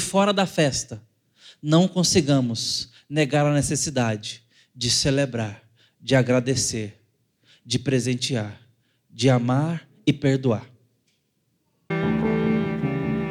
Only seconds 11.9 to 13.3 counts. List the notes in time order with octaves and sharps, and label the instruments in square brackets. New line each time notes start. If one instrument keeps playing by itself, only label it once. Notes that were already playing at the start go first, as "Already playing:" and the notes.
Already playing: [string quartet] E3 G3
[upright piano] D2
[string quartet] E3 G3 [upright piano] A3
[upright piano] D2
D2
[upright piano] C#3 [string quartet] E3 G3
[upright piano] D2